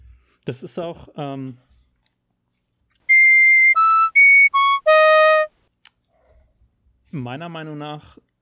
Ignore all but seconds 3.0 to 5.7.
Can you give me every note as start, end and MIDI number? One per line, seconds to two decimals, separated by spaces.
3.09 3.72 96
3.76 4.05 88
4.16 4.46 97
4.54 4.75 85
4.86 5.41 75